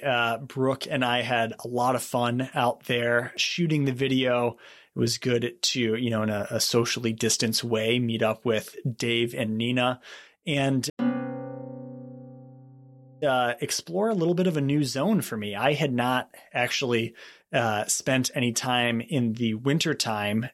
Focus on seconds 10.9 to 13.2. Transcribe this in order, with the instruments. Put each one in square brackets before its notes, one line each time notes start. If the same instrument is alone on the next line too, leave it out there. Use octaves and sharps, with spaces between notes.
[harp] C3 B3 C#4 B4